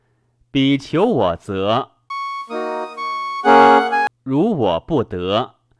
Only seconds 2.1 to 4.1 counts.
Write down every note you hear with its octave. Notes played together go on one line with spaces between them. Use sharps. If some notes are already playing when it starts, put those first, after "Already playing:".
Already playing: C#6
A#3 D#4 F#4 D#6
C#6
A#3 C#4 G#4 F#5
G#5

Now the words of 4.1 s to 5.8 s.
如我不得，